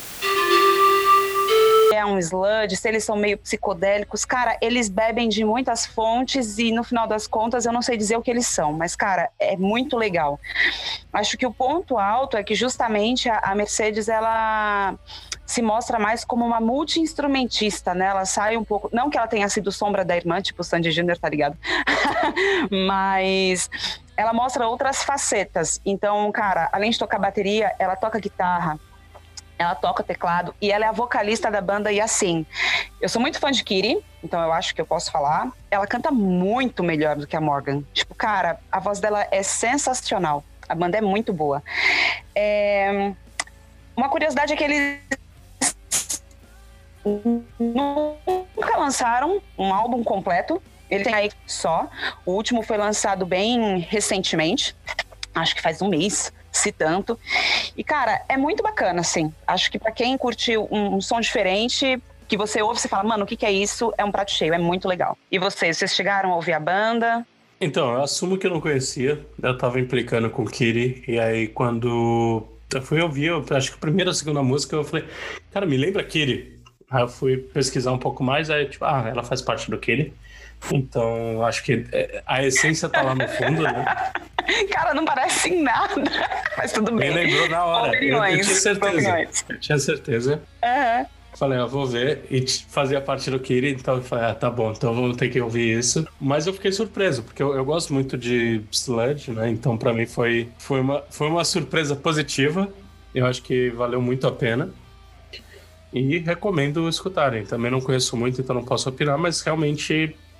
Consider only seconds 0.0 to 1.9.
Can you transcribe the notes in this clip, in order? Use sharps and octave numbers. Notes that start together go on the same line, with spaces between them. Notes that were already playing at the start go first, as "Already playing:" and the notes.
G4
F4
G4
A4